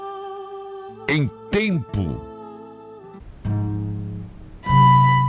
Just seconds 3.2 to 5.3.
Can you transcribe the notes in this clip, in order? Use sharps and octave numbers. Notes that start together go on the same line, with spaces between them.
G#2 F3
F#2 C3 B5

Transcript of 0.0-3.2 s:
Em tempo,